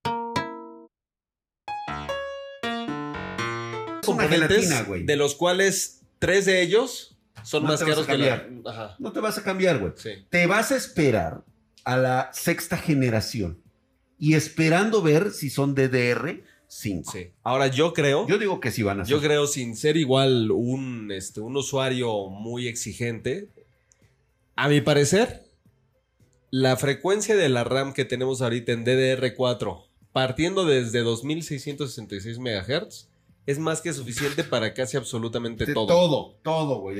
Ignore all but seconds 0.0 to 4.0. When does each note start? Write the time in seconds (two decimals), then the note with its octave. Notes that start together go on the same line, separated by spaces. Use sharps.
0.05 A#3
0.36 E4
1.68 G#5
1.88 D2
2.09 C#5
2.63 A#3
2.88 D3
3.14 F#1
3.38 A#2
3.73 A4
3.87 E4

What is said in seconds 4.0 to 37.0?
componentes, gelatina, de los cuales tres de ellos son No más caros que la... Ajá, No te vas a cambiar, güey. sí. Te vas a esperar a la sexta generación y esperando ver si son DDR5. Sí. Ahora yo creo... Yo digo que sí van a ser. Yo creo, sin ser igual un, este, un usuario muy exigente, a mi parecer, la frecuencia de la RAM que tenemos ahorita en DDR4, partiendo desde 2666 MHz, es más que suficiente para casi absolutamente De todo. todo, todo, güey.